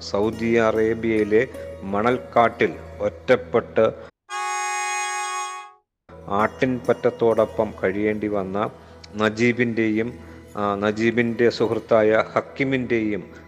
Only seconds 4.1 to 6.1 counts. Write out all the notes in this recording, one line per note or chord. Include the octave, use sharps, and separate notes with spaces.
F#4 G#4 G#5